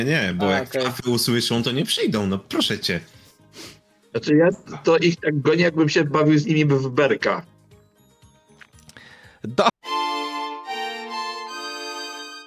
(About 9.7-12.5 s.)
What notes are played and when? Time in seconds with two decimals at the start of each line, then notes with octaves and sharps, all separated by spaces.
9.84 D4 F4 A4 A5 C6
10.66 A#3 F4 A4 G5 A#5
11.08 A5 C6
11.49 D4 F4 A4 D#6 G6